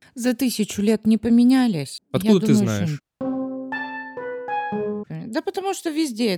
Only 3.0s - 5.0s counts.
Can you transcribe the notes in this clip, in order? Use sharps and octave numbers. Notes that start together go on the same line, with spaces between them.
C4
A5
B4
G#5
G#3